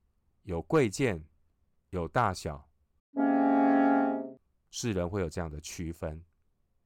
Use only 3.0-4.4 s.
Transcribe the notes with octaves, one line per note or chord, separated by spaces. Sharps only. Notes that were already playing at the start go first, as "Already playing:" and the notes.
C3 G#3 A#3 C4 C#4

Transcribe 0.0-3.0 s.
有贵贱，有大小，